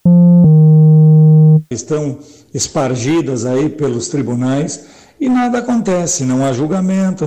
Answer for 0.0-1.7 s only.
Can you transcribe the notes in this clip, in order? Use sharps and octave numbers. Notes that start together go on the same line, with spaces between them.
F3
D#3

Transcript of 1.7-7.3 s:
estão espargidas aí pelos tribunais e nada acontece. Não há julgamento,